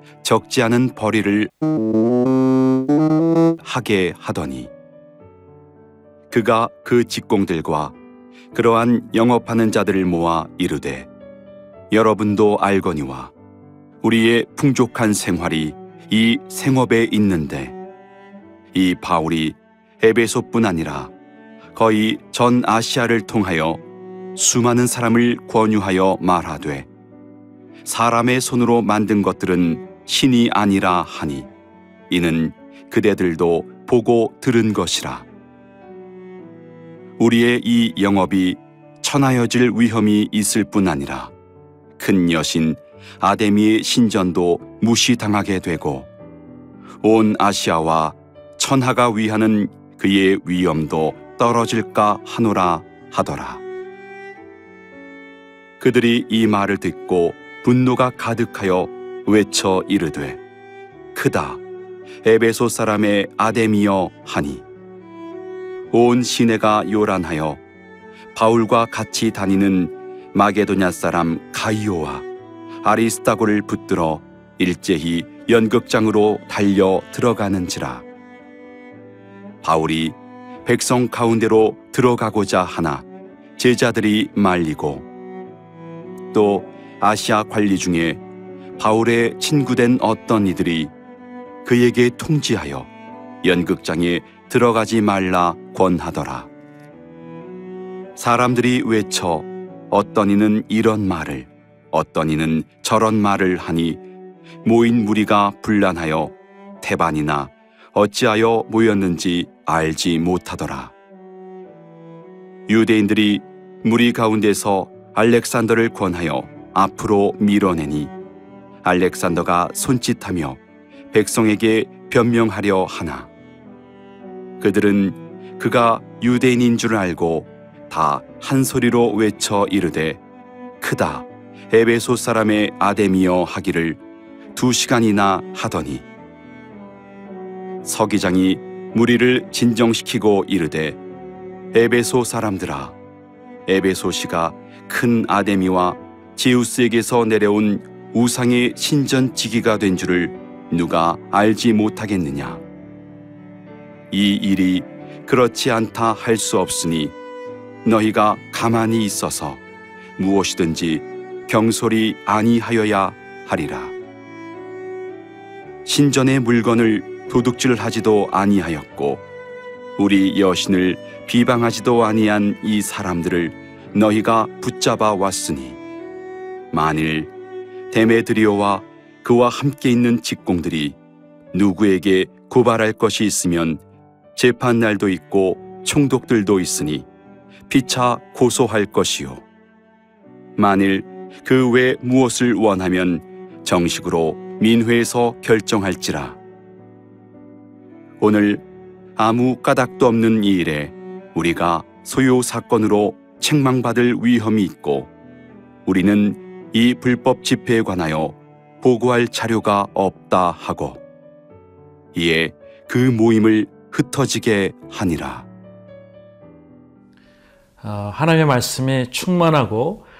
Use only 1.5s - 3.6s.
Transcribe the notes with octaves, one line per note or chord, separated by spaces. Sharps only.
D#3
A2
A2
A#2
B2
C3
D3
D#3
D#3
E3
E3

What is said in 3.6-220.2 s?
하게 하더니 그가 그 직공들과 그러한 영업하는 자들을 모아 이르되 여러분도 알거니와 우리의 풍족한 생활이 이 생업에 있는데 이 바울이 에베소뿐 아니라 거의 전 아시아를 통하여 수많은 사람을 권유하여 말하되 사람의 손으로 만든 것들은 신이 아니라 하니 이는 그대들도 보고 들은 것이라. 우리의 이 영업이 천하여질 위험이 있을 뿐 아니라 큰 여신 아데미의 신전도 무시당하게 되고 온 아시아와 천하가 위하는 그의 위엄도 떨어질까 하노라 하더라. 그들이 이 말을 듣고 분노가 가득하여 외쳐 이르되 크다 에베소 사람의 아데미여 하니 온 시내가 요란하여 바울과 같이 다니는 마게도냐 사람 가이오와 아리스타고를 붙들어 일제히 연극장으로 달려 들어가는지라 바울이 백성 가운데로 들어가고자 하나 제자들이 말리고 또 아시아 관리 중에 바울의 친구된 어떤 이들이 그에게 통지하여 연극장에 들어가지 말라 권하더라. 사람들이 외쳐 어떤 이는 이런 말을 어떤 이는 저런 말을 하니 모인 무리가 분란하여 태반이나 어찌하여 모였는지 알지 못하더라. 유대인들이 무리 가운데서 알렉산더를 권하여 앞으로 밀어내니 알렉산더가 손짓하며 백성에게 변명하려 하나 그들은 그가 유대인인 줄 알고 다한 소리로 외쳐 이르되 크다 에베소 사람의 아데미여 하기를 두 시간이나 하더니 서기장이 무리를 진정시키고 이르되 에베소 사람들아 에베소시가 큰 아데미와 제우스에게서 내려온 우상의 신전지기가 된 줄을 누가 알지 못하겠느냐? 이 일이 그렇지 않다 할수 없으니 너희가 가만히 있어서 무엇이든지 경솔이 아니하여야 하리라 신전의 물건을 도둑질하지도 아니하였고 우리 여신을 비방하지도 아니한 이 사람들을 너희가 붙잡아 왔으니 만일 데메드리오와 그와 함께 있는 직공들이 누구에게 고발할 것이 있으면 재판 날도 있고 총독들도 있으니 피차 고소할 것이요. 만일 그외 무엇을 원하면 정식으로 민회에서 결정할지라. 오늘 아무 까닭도 없는 이 일에 우리가 소요 사건으로 책망받을 위험이 있고 우리는 이 불법 집회에 관하여 보고할 자료가 없다 하고 이에 그 모임을 흩어지게 하니라. 어, 하나님의 말씀이 충만하고